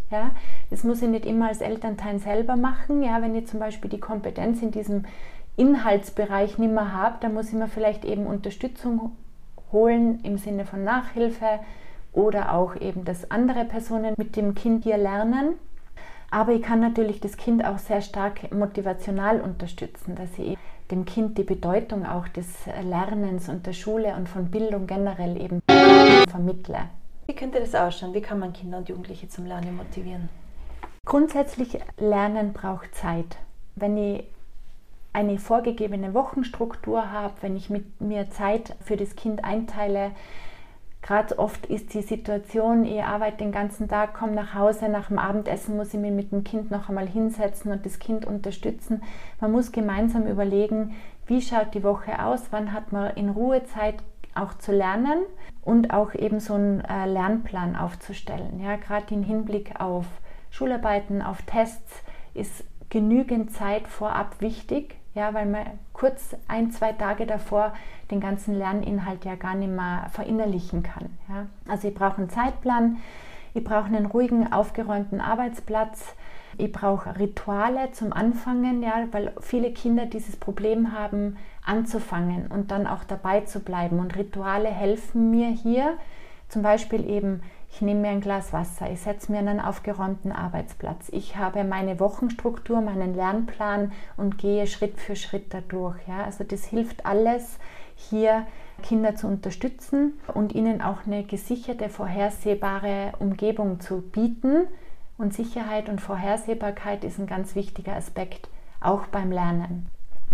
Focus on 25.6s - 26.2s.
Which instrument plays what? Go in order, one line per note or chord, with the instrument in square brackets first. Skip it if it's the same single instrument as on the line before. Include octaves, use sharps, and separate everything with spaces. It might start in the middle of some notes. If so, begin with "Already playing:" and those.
[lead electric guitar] C#4 [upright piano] F#4
[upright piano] G4
[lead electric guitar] C#4
[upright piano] G#4
[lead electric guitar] B3 [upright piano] G4